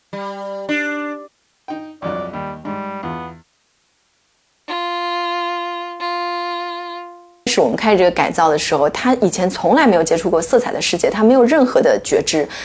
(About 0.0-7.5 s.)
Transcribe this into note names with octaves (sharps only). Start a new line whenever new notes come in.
G3
D4
D#4 G5
C2 F2 F#3 D5
D#2 G3
G#2 G3
E2 B3 F4
F4
F4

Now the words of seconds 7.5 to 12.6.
始我们开始这个改造的时候，他以前从来没有接触过色彩的世界，他没有任何的觉知。